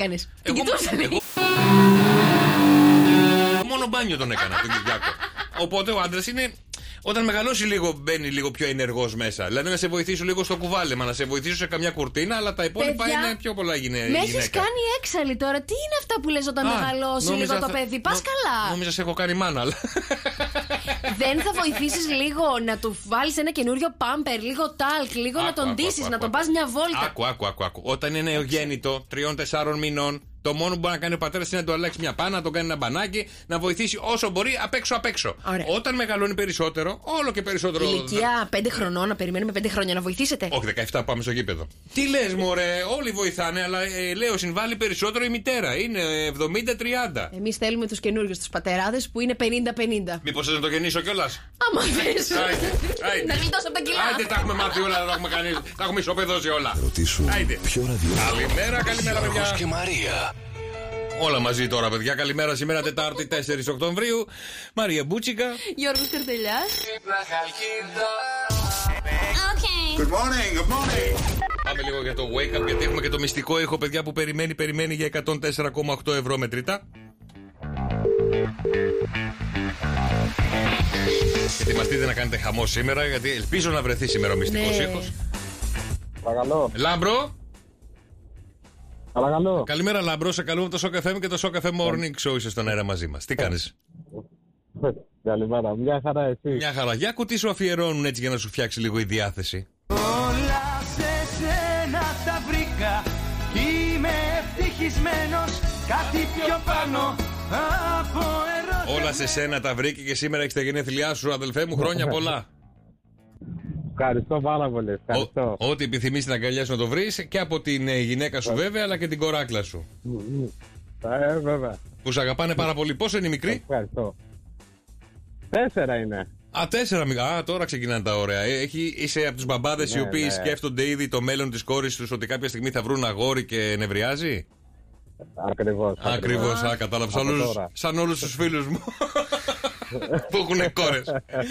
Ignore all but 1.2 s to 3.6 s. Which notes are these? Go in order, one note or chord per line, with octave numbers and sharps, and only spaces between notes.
F#4
C2 G3
D3 G#3
D#3 F3
G2 D3
F#3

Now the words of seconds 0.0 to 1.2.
έκανες; Την Εγώ, κοιτούσανε; εγώ